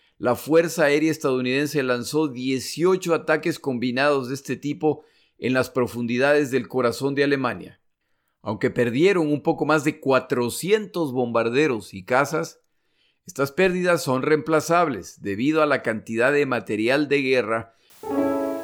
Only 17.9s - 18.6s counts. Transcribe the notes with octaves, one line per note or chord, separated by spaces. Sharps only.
C#4 E4 G#4 A4 C#5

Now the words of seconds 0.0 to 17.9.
la Fuerza Aérea estadounidense lanzó 18 ataques combinados de este tipo en las profundidades del corazón de Alemania. Aunque perdieron un poco más de 400 bombarderos y cazas, estas pérdidas son reemplazables debido a la cantidad de material de guerra